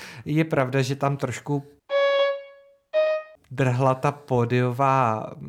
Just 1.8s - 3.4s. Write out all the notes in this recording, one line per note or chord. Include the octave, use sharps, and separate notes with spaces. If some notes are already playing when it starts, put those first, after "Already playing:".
C#5
D#5